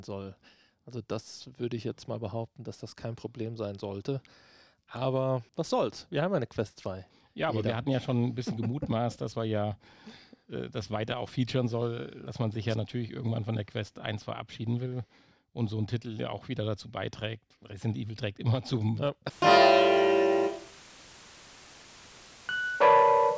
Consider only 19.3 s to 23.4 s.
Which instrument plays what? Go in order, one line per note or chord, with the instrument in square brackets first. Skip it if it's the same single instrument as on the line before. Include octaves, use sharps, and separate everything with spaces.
[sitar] A2 G3 F4
[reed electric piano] F#6
A#4 B4 C#5 D5 A5 B5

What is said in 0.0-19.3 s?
soll. Also das würde ich jetzt mal behaupten, dass das kein Problem sein sollte. Aber was soll's? Wir haben eine Quest 2. Ja, aber Jeder. wir hatten ja schon ein bisschen gemutmaßt, dass wir ja äh, das weiter auch featuren soll, dass man sich ja natürlich irgendwann von der Quest 1 verabschieden will und so ein Titel der auch wieder dazu beiträgt. Resident Evil trägt immer zum ja.